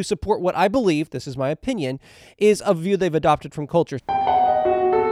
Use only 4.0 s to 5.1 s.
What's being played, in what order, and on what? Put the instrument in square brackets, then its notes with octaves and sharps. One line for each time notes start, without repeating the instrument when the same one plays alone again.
[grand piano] G5
F#5
D#5
F#4
A4